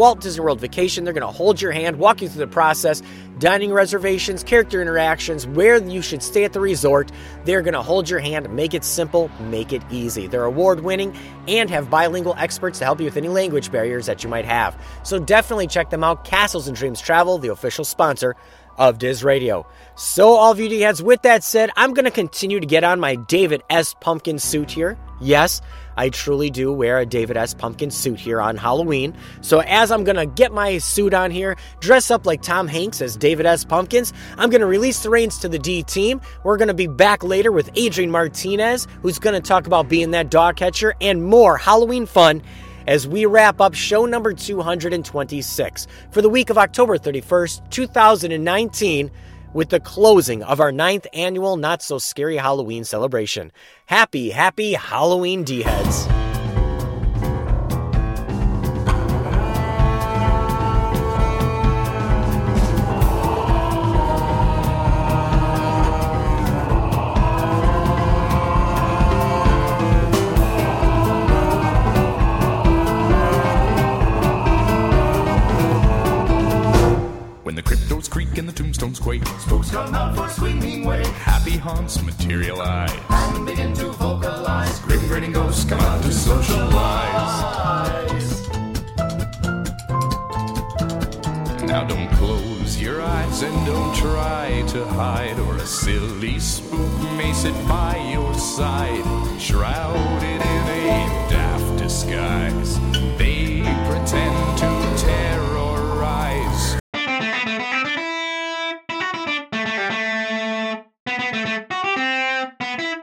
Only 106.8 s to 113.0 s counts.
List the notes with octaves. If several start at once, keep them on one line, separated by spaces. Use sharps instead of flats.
D4
C4
A3
B3
A3
B3
C4
D4
E4
E4
F#4
E4
D4
A3
A3
G3
A3
B3
B3
A3
A3
F#4
G4
C4
B3
E4